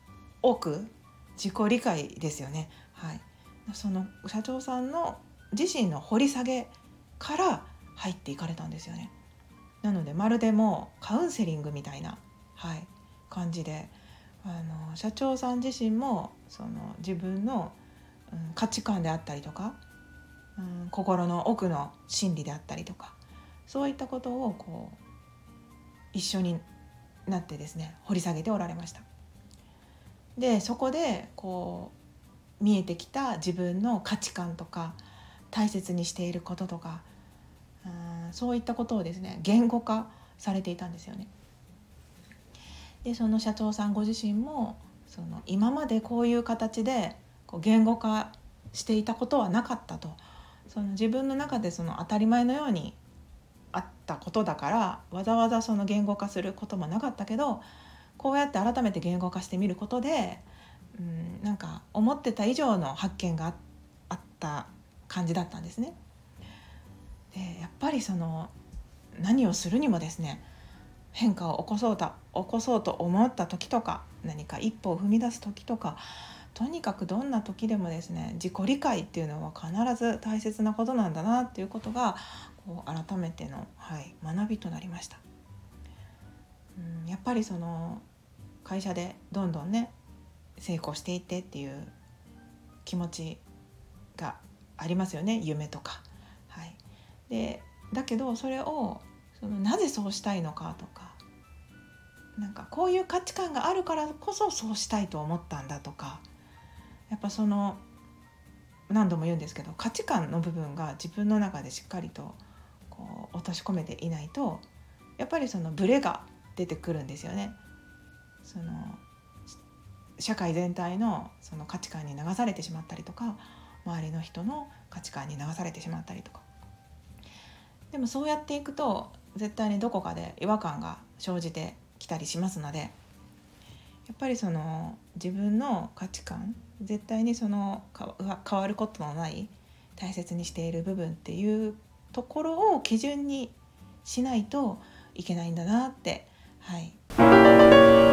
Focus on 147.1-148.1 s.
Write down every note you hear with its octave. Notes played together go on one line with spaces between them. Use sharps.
A#2 A#3 C#4 E4
G4
D5
D5
C#5